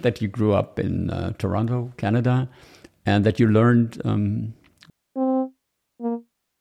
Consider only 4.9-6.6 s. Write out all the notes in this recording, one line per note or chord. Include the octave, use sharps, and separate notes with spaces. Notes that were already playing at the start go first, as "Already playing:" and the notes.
C4
A#3